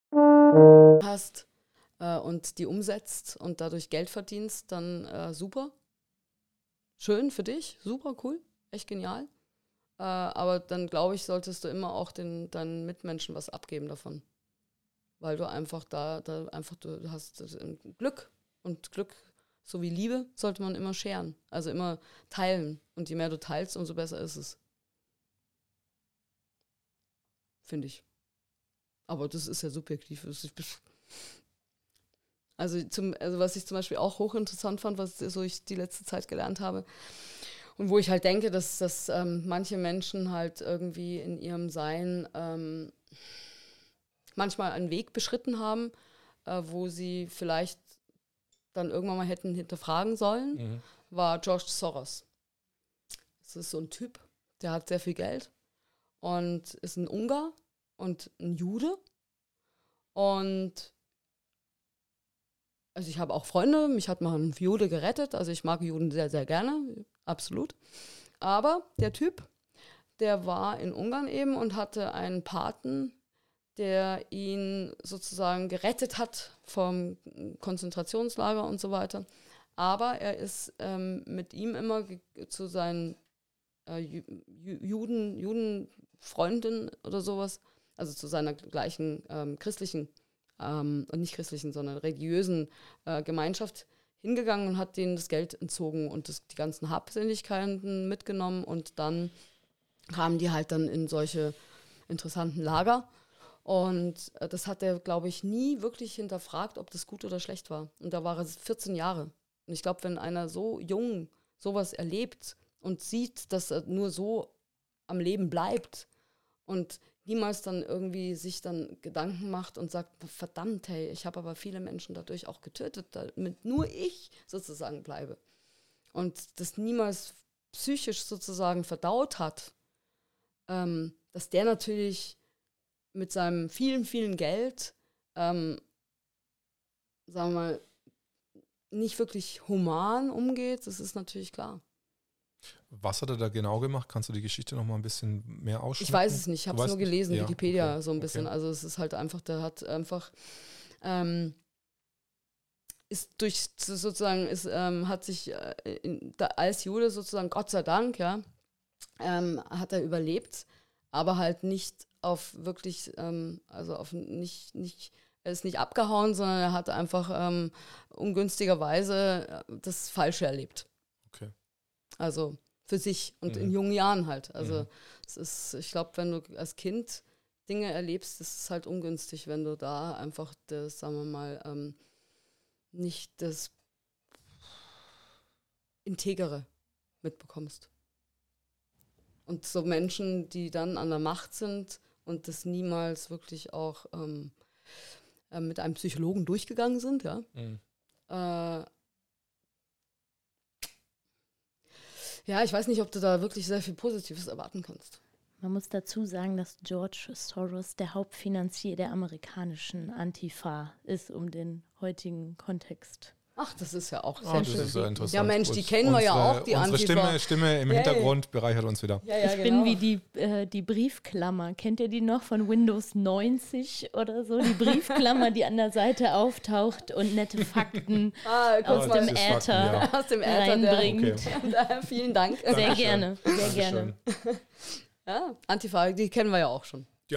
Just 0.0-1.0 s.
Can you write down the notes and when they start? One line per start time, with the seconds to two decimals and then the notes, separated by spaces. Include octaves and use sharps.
0.14 D4
0.53 D#3